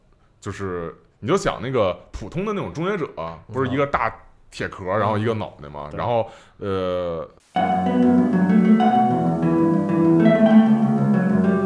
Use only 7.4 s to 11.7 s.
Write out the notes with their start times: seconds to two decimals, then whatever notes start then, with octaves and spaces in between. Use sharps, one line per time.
7.56 F#2 F#5
7.72 F#2
7.86 B3
8.02 F#2
8.18 G2
8.33 F#3
8.49 A3
8.65 A3
8.80 B2 F#5
8.95 B2
9.11 E2
9.26 E2
9.42 E3
9.58 G2
9.73 G2
9.89 E3
10.04 E2
10.20 A3
10.25 E5
10.35 A3
10.46 A3 G5
10.66 C#2
10.82 C#2
10.98 C#2
11.14 F#3
11.29 F#2
11.44 G3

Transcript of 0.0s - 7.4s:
就是你就想那个普通的那种终结者，不是一个大铁壳，然后一个脑袋嘛，然后呃。